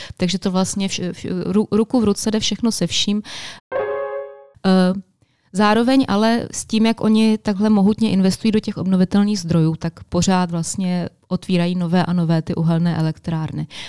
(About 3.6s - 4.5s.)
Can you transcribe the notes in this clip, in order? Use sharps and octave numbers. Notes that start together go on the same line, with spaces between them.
G#4 C5 C#5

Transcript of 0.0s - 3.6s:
Takže to vlastně vš, vš, ruku v ruce jde všechno se vším.